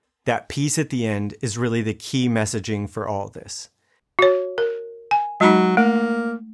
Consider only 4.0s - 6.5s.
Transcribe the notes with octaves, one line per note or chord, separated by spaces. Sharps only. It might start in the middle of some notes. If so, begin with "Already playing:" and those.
F#4 C#5
A#4
G#5
F#3 G#3 D#4
A3 A#3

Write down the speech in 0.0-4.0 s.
That piece at the end is really the key messaging for all this.